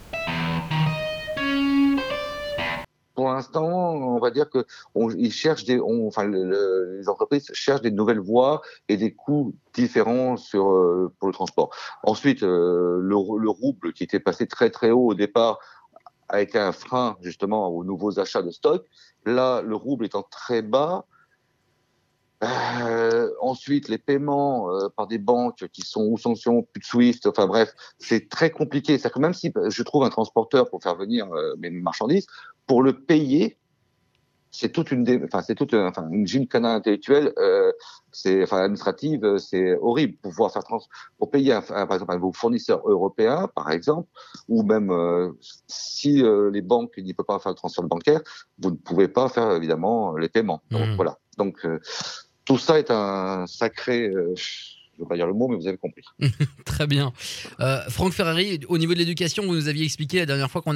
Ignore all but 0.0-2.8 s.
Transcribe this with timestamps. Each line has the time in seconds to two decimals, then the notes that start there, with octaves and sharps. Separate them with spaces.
0.14 E5
0.27 E2
0.71 D#3
0.87 D#5
1.37 C#4
1.98 C5
2.11 D5
2.58 E2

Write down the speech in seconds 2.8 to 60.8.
pour l'instant, on va dire que on, ils cherchent des, on, enfin, les entreprises cherchent des nouvelles voies et des coûts différents sur euh, pour le transport. Ensuite, euh, le, le, rouble qui était passé très très haut au départ a été un frein justement aux nouveaux achats de stock. Là, le rouble étant très bas, euh, ensuite, les paiements euh, par des banques qui sont ou sanctions, plus de Swift, enfin bref, c'est très compliqué. C'est que même si je trouve un transporteur pour faire venir euh, mes marchandises, pour le payer, c'est toute une, enfin c'est toute, enfin une gymkhana intellectuelle, euh, c'est, enfin administrative, c'est horrible pour pouvoir faire trans, pour payer un, par exemple un vos fournisseurs européens, par exemple, ou même si les banques n'y peuvent pas faire le transfert bancaire, vous ne pouvez pas faire évidemment les paiements. Donc mmh. voilà. Donc tout ça est un sacré. Euh, je ne veux pas dire le mot, mais vous avez compris. Très bien. Euh, Franck Ferrari, au niveau de l'éducation, vous nous aviez expliqué la dernière fois qu'on